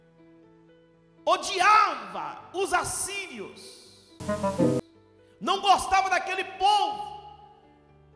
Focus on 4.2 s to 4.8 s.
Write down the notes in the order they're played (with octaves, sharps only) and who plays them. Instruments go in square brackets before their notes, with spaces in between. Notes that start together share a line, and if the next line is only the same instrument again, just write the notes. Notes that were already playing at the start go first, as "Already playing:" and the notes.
Already playing: [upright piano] F1
[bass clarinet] G#3
G3
[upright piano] C3 D#3 B3 D#4 [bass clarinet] F3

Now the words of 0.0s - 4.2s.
odiava os assírios,